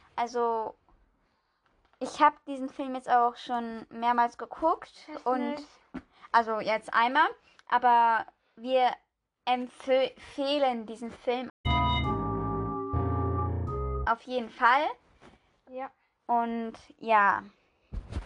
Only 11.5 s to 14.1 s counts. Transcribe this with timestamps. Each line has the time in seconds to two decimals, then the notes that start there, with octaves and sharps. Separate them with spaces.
11.65 D2 G#2 C3 F5 B5 D#6
12.05 A1 G#2 C#4 G4
12.93 F2 A#2 D3
13.68 C2 G#4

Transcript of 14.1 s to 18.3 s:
auf jeden Fall Ja. und ja.